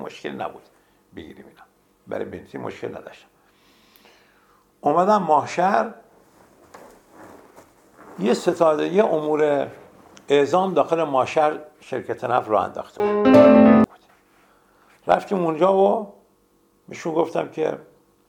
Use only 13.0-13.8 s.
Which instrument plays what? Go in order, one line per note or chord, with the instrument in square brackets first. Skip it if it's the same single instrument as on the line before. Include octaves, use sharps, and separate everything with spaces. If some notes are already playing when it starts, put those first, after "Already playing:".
Already playing: [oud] G#3
[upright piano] C4
[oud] A3 [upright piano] D4
[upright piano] C4
C4
B3